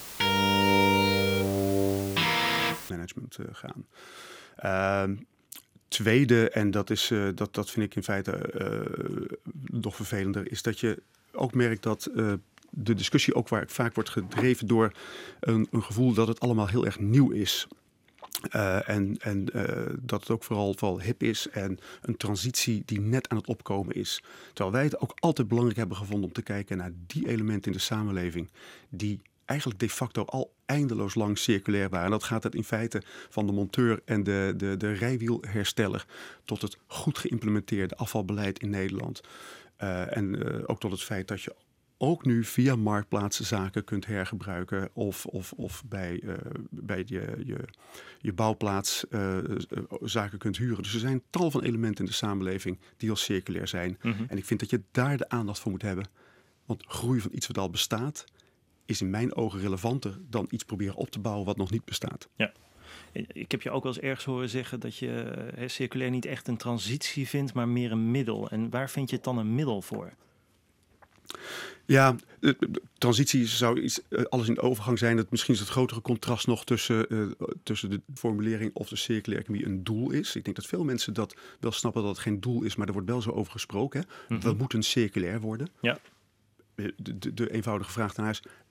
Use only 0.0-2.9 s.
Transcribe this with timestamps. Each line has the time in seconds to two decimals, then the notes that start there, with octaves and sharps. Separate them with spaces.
0.21 G2 A#4
2.17 E3 A#3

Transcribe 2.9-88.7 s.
management gaan. Ehm, tweede, en dat, is, dat, dat vind ik in feite nog vervelender, is dat je ook merk dat uh, de discussie ook waar vaak wordt gedreven door een, een, gevoel dat het allemaal heel erg nieuw is. en en dat het ook vooral, vooral hip is en een transitie die net aan het opkomen is. Terwijl wij het ook altijd belangrijk hebben gevonden om te kijken naar die elementen in de samenleving die eigenlijk de facto al eindeloos lang circulair waren. En dat gaat het in feite van de monteur en de, de, de rijwielhersteller tot het goed geïmplementeerde afvalbeleid in Nederland. Uh, en uh, ook tot het feit dat je ook nu via marktplaatsen zaken kunt hergebruiken of, of, of bij, uh, bij je, je, je bouwplaats uh, zaken kunt huren. Dus er zijn tal van elementen in de samenleving die al circulair zijn. Mm -hmm. En ik vind dat je daar de aandacht voor moet hebben. Want groei van iets wat al bestaat, is in mijn ogen relevanter dan iets proberen op te bouwen wat nog niet bestaat. Ja. Ik heb je ook wel eens ergens horen zeggen dat je hè, circulair niet echt een transitie vindt, maar meer een middel. En waar vind je het dan een middel voor? Ja, de, de transitie zou iets, alles in overgang zijn. Dat misschien is het grotere contrast nog tussen, uh, tussen de formulering of de circulaire economie een doel is. Ik denk dat veel mensen dat wel snappen dat het geen doel is, maar er wordt wel zo over gesproken. Hè? Mm -hmm. We moeten circulair worden. Ja de, de, eenvoudige vraag daarna is,